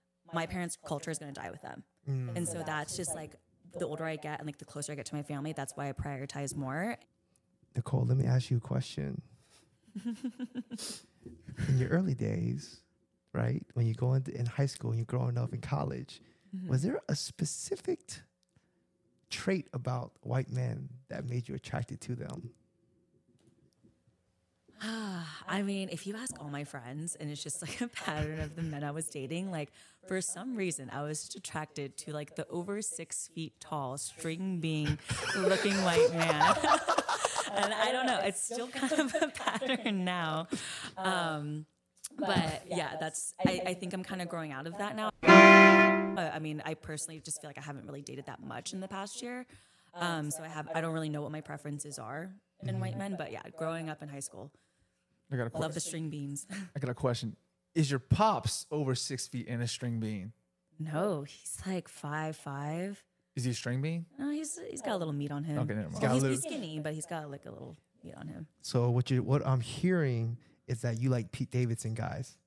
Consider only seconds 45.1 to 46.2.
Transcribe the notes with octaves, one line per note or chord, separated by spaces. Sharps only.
G3 E4 F4